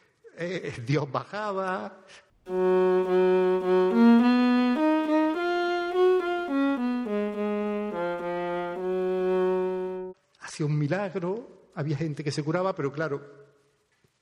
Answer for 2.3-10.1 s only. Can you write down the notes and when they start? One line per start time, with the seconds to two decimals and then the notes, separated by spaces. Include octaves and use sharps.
2.50 F#3
3.09 F#3
3.65 F#3
3.94 A#3
4.22 B3
4.79 D#4
5.08 D#4
5.37 F4
5.95 F#4
6.23 F4
6.51 C#4
6.80 B3
7.09 G#3
7.37 G#3
7.95 F3
8.23 F3
8.81 F#3